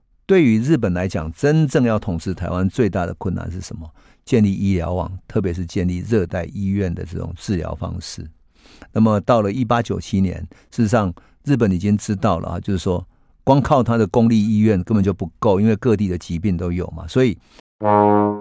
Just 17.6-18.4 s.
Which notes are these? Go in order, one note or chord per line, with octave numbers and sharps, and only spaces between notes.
G#2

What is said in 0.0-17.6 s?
对于日本来讲，真正要统治台湾最大的困难是什么？建立医疗网，特别是建立热带医院的这种治疗方式。那么到了一八九七年，事实上日本已经知道了啊，就是说光靠他的公立医院根本就不够，因为各地的疾病都有嘛，所以